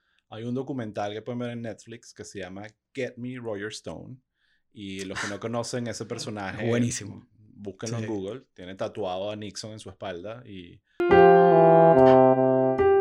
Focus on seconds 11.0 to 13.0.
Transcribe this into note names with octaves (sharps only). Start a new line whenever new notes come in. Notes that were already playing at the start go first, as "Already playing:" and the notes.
Already playing: F4
F3 G4
E3
C3
C3
G4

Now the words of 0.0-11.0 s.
Hay un documental que pueden ver en Netflix que se llama Get Me Roger Stone. Y los que no conocen ese personaje, buenísimo. búsquenlo Sí. en Google. Tiene tatuado a Nixon en su espalda y